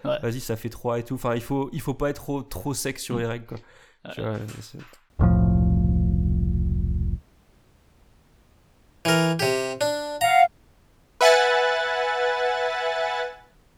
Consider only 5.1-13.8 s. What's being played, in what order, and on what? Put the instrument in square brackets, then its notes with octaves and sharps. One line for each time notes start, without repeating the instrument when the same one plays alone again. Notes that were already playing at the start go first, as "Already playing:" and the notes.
[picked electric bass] E1 C2 A2 F3
[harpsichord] E3 A#4
C3 G4
D4
[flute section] F5 F#5 [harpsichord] A#5
[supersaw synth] B4 E5 F#5 G#5 F#6 A6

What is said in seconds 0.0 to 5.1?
Ouais. Vas-y, ça fait 3 et tout. Enfin, il faut, il faut pas être trop, trop sec sur les règles, quoi. Ouais. Tu vois, c'est-